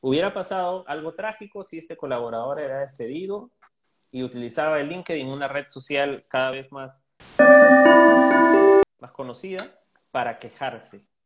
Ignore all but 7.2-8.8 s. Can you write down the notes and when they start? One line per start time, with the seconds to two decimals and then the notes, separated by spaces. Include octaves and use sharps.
7.39 C4 D5
7.62 C4
7.85 E4
8.08 C4
8.31 E4
8.54 G4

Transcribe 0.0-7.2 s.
Hubiera pasado algo trágico si este colaborador era despedido y utilizaba el LinkedIn, una red social cada vez más,